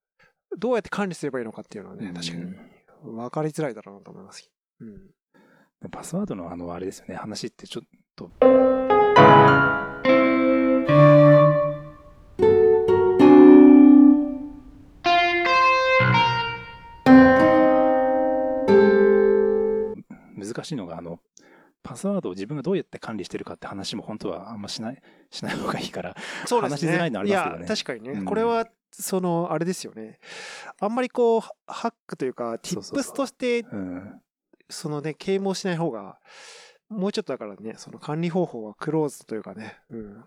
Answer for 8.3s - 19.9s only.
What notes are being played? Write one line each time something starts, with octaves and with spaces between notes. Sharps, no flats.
C4
G#4
A1 C#3 G#3 B4 B5
F6
C4 E4 C5
D3 D5 C#6
F#4 A4
F#4 A#4
C4 D4 F#4 G#5
F4
C5
B1
A#4
E2 C4
C#4 D#4
G#3 G4 A4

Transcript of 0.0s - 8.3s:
どうやって管理すればいいのかっていうのはね、うん確かに分かりづらいだろうなと思います。うん。パスワードのあの、あれですよね、話ってちょっと